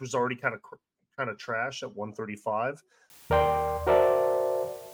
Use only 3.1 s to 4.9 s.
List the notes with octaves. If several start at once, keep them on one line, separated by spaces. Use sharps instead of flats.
D#2 A#4 D5 G5 C6
F#4 A#4 C5 D5 E5 A5